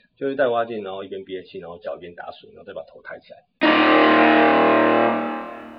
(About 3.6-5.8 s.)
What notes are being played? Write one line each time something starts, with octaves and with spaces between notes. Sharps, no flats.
A#2 D#4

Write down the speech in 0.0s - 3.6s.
就会带蛙镜，然后一边憋气，然后脚一边打水，然后再把头抬起来，